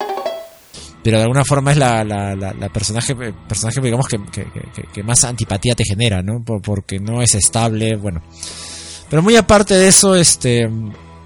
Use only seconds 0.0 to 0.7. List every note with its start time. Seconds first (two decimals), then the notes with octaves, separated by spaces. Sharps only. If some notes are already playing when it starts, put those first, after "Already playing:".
0.01 G#4
0.09 G4
0.17 C#5
0.26 E5